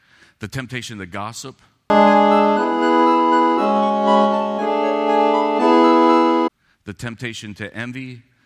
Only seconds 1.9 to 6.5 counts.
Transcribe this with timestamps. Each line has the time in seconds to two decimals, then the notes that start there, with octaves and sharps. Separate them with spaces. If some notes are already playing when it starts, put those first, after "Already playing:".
Already playing: G#3 D4 G#4
2.06 G#5
2.31 E6
2.56 B3 E4 G#4 F#6
2.82 F#6
3.06 E6
3.32 F#6
3.57 G#3 C#4 F#4 E6
3.82 C#6
4.07 B5
4.32 A5
4.58 A3 D4 G#4 G#5
4.83 C#5
5.08 G#5
5.33 B5
5.58 B3 E4 G#4 A5
5.83 E6
6.09 E6